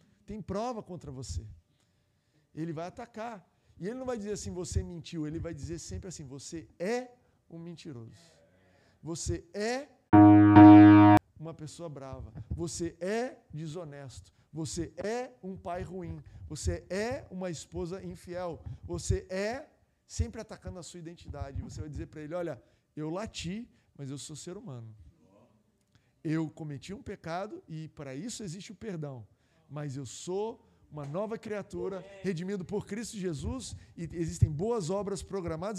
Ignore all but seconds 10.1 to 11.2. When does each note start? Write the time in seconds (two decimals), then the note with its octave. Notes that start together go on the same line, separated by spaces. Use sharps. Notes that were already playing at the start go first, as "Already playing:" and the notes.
10.13 G#2
10.56 G#2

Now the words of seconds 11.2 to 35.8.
uma pessoa brava. Você é desonesto. Você é um pai ruim. Você é uma esposa infiel. Você é sempre atacando a sua identidade. Você vai dizer para ele: olha, eu lati, mas eu sou ser humano. Eu cometi um pecado e para isso existe o perdão. Mas eu sou uma nova criatura, redimido por Cristo Jesus, e existem boas obras programadas